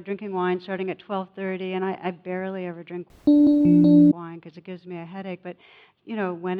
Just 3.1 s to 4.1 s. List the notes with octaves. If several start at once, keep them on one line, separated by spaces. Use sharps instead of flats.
D4
D4
F3
D4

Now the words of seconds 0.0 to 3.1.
drinking wine starting at 12.30 and I, I barely ever drink